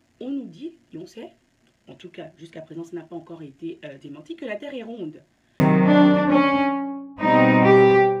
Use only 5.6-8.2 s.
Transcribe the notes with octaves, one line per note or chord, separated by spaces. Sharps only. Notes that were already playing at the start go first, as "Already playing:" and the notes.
Already playing: C3 D#3 F#3
D4
C#4
B2 G3 C4 D#4
G4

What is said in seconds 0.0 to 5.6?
on nous dit, et on sait, en tout cas jusqu'à présent, ça n'a pas encore été euh, démenti, que la Terre est ronde.